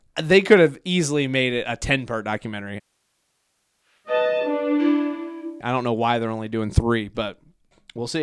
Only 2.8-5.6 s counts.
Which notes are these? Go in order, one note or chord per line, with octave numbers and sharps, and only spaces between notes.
B4 D#5 A5
D4
E4